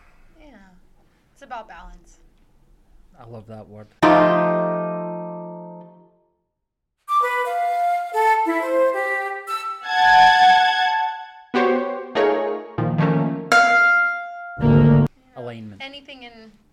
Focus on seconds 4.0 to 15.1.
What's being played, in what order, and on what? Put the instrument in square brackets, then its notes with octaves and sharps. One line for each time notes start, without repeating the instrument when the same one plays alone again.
[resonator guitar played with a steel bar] F3 A3 D#4 F4 G4
[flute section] D6
B4
F5
A4
E4
C5
G4
E6
[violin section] F#5 A5 G#6
[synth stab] B3 F#4 G4 C5 C#5
A3 D#4 F4 G#4 A#4 C#5
A#2 D#3 F3
D#3 F3 A3 A#3 C#4
[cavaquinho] F5
[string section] G#1 A#3 [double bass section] D2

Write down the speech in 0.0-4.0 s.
Yeah. It's about balance. I love that word.